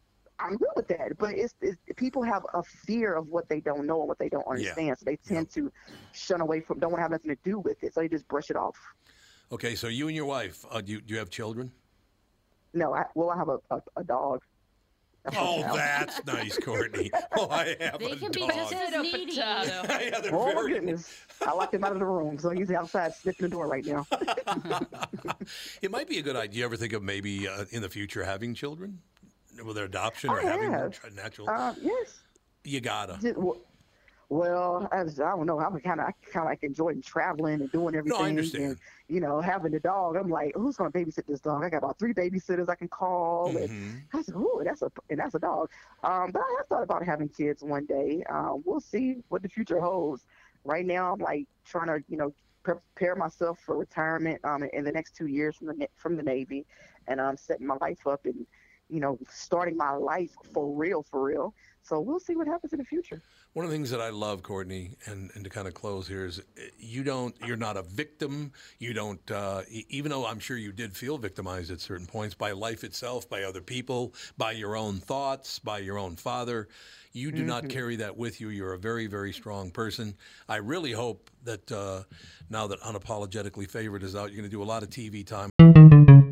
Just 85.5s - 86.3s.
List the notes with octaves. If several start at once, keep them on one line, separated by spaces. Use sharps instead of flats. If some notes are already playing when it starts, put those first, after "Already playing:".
E3
D#3
D3
C#3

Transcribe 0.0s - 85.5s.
I'm good with that. But it's, it's people have a fear of what they don't know and what they don't understand. So they tend to shun away from, don't want to have nothing to do with it. So they just brush it off. Okay, so you and your wife, uh, do, you, do you have children? No, I, well, I have a, a, a dog. Oh, what I have. that's nice, Courtney. Oh, I have They a can be dog. just as needy. yeah, they're Oh my goodness! I locked him out of the room, so he's outside sniffing the door right now. It might be a good idea. Do you ever think of maybe uh, in the future having children? Whether adoption or I having have. natural? Um, yes. you gotta. Well, as I don't know, I'm kind of kind of like enjoying traveling and doing everything. No, I understand. And, you know, having a dog. I'm like, who's going to babysit this dog? I got about three babysitters I can call. Mm-hmm. And I said, oh, that's a and that's a dog. Um, but I have thought about having kids one day. Um, we'll see what the future holds. Right now, I'm like trying to, you know, prepare myself for retirement um, in the next two years from the from the Navy, and I'm setting my life up and, you know, starting my life for real, for real. So we'll see what happens in the future. One of the things that I love, Courtney, and, and to kind of close here is you don't, you're not a victim. You don't, uh, even though I'm sure you did feel victimized at certain points by life itself, by other people, by your own thoughts, by your own father. You do not carry that with you. You're a very, very strong person. I really hope that uh, now that Unapologetically Favored is out, you're going to do a lot of TV time